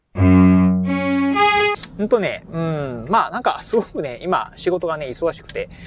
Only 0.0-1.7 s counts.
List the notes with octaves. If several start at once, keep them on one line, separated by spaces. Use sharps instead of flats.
F#2
C#4
G#4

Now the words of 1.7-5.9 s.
うんとね、うん、まあ、なんか、すごくね、今、仕事がね、忙しくて、